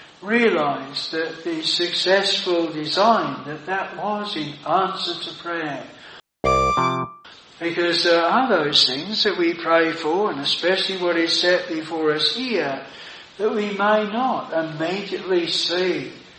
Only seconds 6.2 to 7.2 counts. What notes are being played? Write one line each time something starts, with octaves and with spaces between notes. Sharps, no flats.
C2 D6
C3 F3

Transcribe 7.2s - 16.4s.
Because there are those things that we pray for, and especially what is set before us here, that we may not immediately see